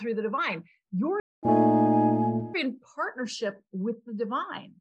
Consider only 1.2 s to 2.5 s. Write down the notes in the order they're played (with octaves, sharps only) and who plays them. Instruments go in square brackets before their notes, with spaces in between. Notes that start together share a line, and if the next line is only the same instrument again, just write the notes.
[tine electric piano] A#2 A3 [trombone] D#4 [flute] G#5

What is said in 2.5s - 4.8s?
in partnership with the divine.